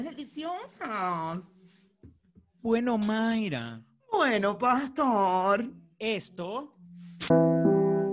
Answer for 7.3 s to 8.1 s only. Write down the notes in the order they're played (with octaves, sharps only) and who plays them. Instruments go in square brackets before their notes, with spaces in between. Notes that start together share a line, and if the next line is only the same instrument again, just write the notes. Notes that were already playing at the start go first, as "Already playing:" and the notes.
Already playing: [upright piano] E3 [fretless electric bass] C4
[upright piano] G3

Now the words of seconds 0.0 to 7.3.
deliciosas. Bueno, Mayra, Bueno, pastor. esto